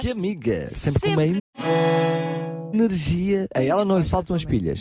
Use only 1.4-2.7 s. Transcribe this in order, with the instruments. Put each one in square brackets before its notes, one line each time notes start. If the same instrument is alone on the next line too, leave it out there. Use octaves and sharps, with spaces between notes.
[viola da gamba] D3 E3 C#4